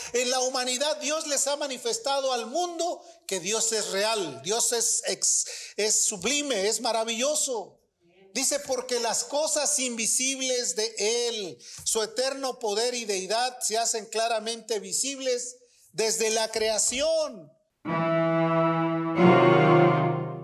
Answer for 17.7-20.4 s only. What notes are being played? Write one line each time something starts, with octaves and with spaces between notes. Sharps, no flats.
E3
C3 D#3 F#3 F4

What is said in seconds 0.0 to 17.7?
En la humanidad Dios les ha manifestado al mundo que Dios es real. Dios es, es sublime, es maravilloso. Dice, porque las cosas invisibles de Él, su eterno poder y deidad se hacen claramente visibles desde la creación